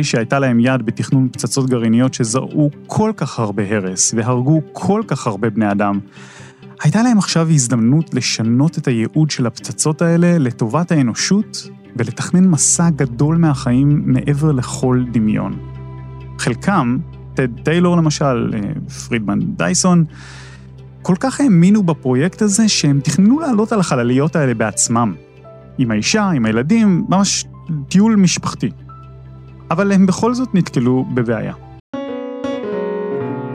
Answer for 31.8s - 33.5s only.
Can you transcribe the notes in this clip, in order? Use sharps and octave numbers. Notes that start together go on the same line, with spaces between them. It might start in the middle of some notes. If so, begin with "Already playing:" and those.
C#4
B3
C#4
B3
G#3
F#3
C#3
B2
C#3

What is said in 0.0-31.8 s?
שהייתה להם יד בתכנון פצצות גרעיניות שזרעו כל כך הרבה הרס והרגו כל כך הרבה בני אדם, הייתה להם עכשיו הזדמנות לשנות את הייעוד של הפצצות האלה לטובת האנושות ולתכנן מסע גדול מהחיים מעבר לכל דמיון. חלקם, טד טיילור למשל, אה, פרידמן דייסון, כל כך האמינו בפרויקט הזה שהם תכננו לעלות על החלליות האלה בעצמם. עם האישה, עם הילדים, ממש טיול משפחתי. אבל הם בכל זאת נתקלו בבעיה.